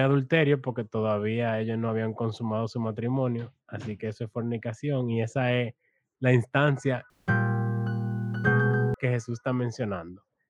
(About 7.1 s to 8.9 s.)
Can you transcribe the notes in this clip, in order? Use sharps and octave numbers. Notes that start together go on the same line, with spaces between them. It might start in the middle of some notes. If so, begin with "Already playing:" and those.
A#2 G3 G6
F#6
F#6
B2 G#3 G6
G6
G6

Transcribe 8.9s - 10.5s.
que Jesús está mencionando.